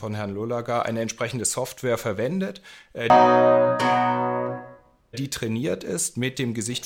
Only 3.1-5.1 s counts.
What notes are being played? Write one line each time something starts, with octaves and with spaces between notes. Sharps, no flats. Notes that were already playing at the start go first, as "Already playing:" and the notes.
Already playing: B2 F#3 D#4
B2 F#3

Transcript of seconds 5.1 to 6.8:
die trainiert ist mit dem Gesicht